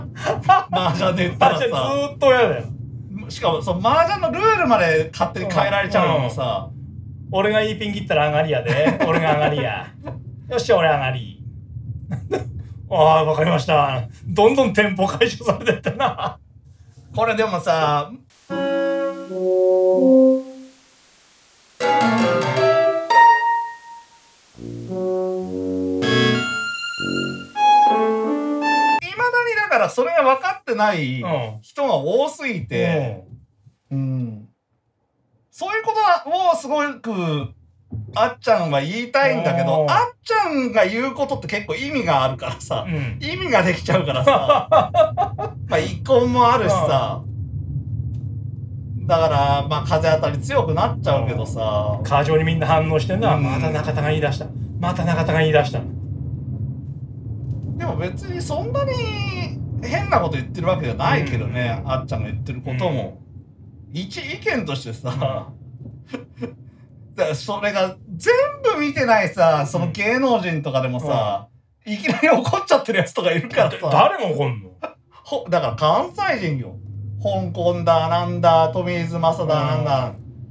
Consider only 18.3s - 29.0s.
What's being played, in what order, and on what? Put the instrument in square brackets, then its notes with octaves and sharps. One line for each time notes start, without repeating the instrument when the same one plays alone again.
[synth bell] F#3 E4 F#7 [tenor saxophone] C#4
[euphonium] F#3
C4
[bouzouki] C#4 D#4 B4
A3 A#3
D#3 F3 G3
C3 D4
E4 G4 E5
[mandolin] A#5
[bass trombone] A#1
F#3
F#2
[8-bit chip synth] B2 A3 G#6
F6
[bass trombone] F#1
[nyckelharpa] G#5
A3
D4
A5